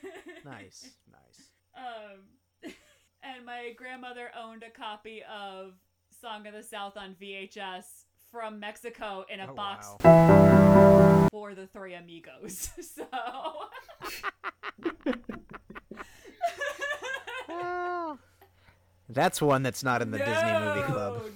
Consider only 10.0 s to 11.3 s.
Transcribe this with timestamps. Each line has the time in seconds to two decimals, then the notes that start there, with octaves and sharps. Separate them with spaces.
10.04 E3 E5
10.28 G2
10.52 G3
10.75 G3
10.98 E3